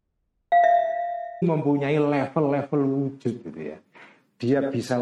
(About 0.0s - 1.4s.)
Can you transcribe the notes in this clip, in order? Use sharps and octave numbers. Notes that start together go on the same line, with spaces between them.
F5
E5